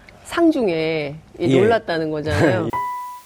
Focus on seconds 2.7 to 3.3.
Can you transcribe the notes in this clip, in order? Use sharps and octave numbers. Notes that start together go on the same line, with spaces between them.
B5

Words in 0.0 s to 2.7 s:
상중에 예. 놀랐다는 거잖아요.